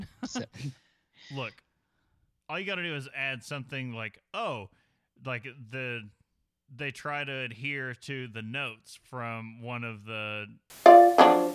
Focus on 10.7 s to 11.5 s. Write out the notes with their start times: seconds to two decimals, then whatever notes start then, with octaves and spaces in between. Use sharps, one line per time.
10.86 F4 D5 F5
11.18 F3 F#3 D4